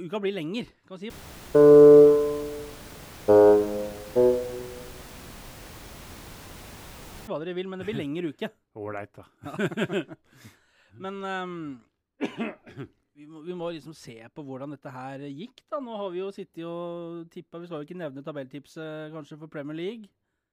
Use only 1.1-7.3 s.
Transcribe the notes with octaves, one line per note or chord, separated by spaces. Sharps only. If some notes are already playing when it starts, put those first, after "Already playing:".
D3
G#2
B2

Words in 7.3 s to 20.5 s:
hva dere vil, men det blir lengre uke. Ålreit, da. men um, vi, må, vi, må, liksom se på hvordan dette her gikk, da. Nå har vi jo sittet og tippa Vi skal jo ikke nevne tabelltipset kanskje for Premier League.